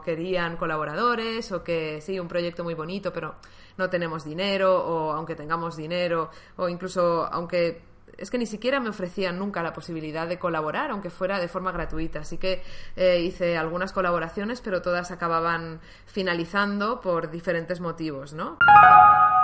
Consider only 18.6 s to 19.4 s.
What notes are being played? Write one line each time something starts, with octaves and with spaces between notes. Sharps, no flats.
F6
G#5
D#6
F#5
D#6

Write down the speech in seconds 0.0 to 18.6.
querían colaboradores o que sí, un proyecto muy bonito, pero no tenemos dinero o aunque tengamos dinero o incluso aunque es que ni siquiera me ofrecían nunca la posibilidad de colaborar, aunque fuera de forma gratuita. Así que eh, hice algunas colaboraciones, pero todas acababan finalizando por diferentes motivos, ¿no?